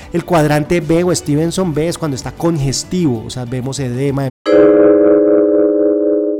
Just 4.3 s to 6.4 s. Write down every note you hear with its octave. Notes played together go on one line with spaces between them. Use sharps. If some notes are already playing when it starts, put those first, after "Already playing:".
D#4 E4 G#4 B4 C5 D5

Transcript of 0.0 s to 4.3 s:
El cuadrante B o Stevenson B es cuando está congestivo, o sea, vemos edema de